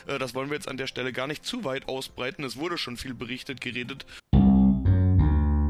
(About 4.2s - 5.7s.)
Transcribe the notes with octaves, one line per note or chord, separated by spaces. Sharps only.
C2
F#2
D2